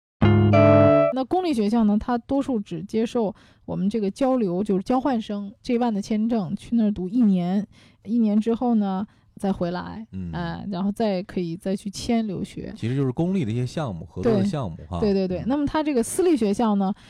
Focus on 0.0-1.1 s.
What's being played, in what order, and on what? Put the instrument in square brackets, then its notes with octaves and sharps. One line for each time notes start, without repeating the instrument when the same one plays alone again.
[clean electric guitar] D2 F4 [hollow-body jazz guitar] G#2
[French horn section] D3 [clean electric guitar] D5 [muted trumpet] E5